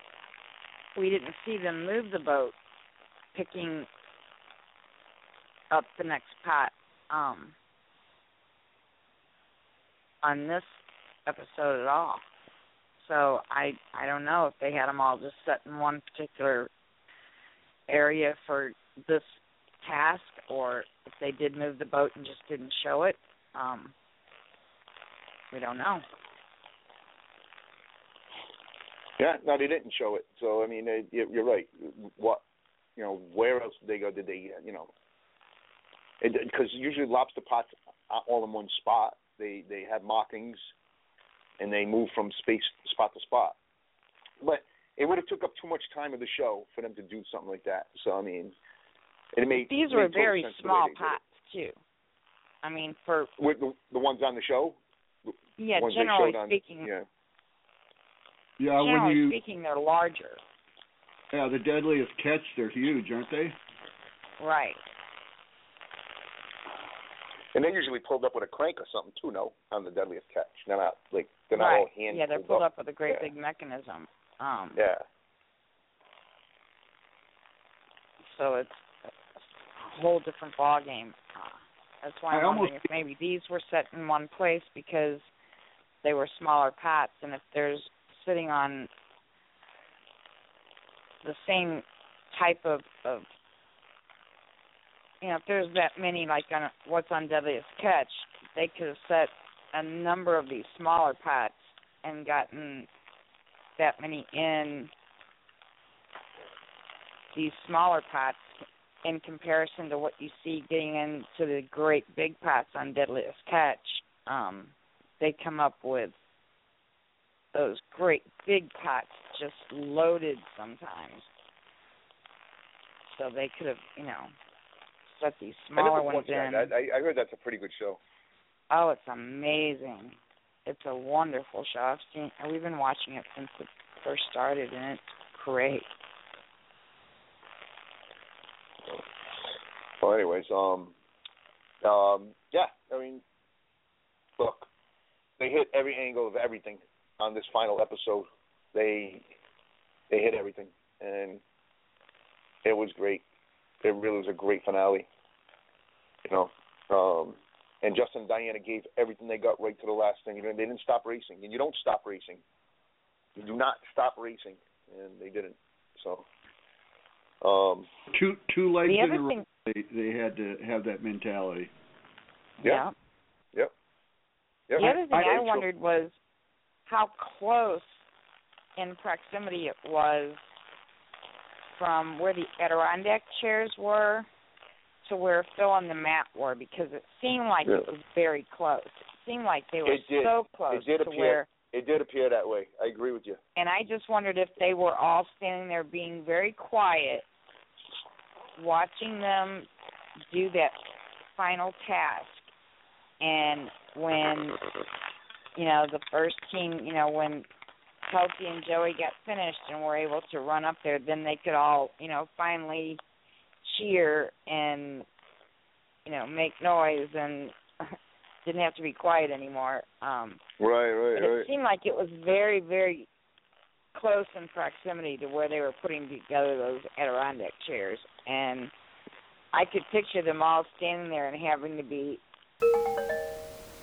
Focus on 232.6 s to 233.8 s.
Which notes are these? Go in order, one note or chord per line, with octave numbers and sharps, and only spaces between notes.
A#4
G#5
G5
C#5
D#5